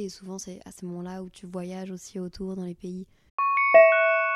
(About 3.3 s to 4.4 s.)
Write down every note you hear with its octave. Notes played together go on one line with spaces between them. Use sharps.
C#6
C#7
E5 E7
F#6
E7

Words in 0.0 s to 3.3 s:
Et souvent, c'est à ce moment-là où tu voyages aussi autour dans les pays